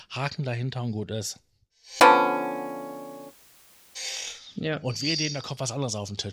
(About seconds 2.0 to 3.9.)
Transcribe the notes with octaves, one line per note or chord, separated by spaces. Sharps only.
D3 F3 B3 C#4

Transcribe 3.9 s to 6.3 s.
Ja. Und wir denen, da kommt was anderes auf den Tisch.